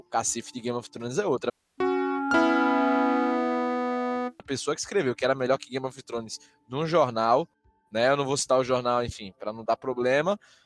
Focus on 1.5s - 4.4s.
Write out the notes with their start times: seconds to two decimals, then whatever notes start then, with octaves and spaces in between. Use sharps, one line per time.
1.80 C#4 F#4
2.31 B3 E4 F6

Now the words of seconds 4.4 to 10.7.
A pessoa que escreveu que era melhor que Game of Thrones num jornal, né? Eu não vou citar o jornal, enfim, pra não dar problema.